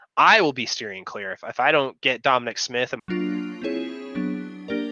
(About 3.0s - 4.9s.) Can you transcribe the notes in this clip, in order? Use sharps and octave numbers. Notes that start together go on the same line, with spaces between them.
F#3 A#3 D4 F4
C4 E4 G#4 C#5
F#3 B3 D4
A#3 D4 G4 A#4 D5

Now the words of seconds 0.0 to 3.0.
I will be steering clear. If, if I don't get Dominic Smith and